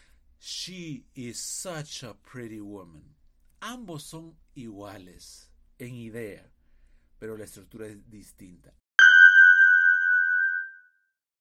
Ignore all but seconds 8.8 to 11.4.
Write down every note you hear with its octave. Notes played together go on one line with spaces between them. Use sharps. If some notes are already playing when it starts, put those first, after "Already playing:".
F#6 G6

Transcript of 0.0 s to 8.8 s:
She is such a pretty woman. Ambos son iguales en idea, pero la estructura es distinta.